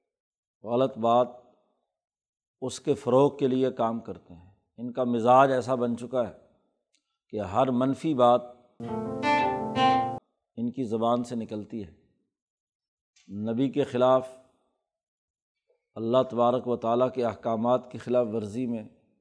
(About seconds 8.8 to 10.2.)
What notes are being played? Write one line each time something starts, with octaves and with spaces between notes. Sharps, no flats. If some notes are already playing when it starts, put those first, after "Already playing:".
Already playing: A#2
A3
C4
C4 D4
G4
A3
A#2 C4
C4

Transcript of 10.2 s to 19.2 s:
ان کی زبان سے نکلتی ہے۔ نبی کے خلاف، اللہ تبارک و تعالیٰ کے احکامات کی خلاف ورزی میں،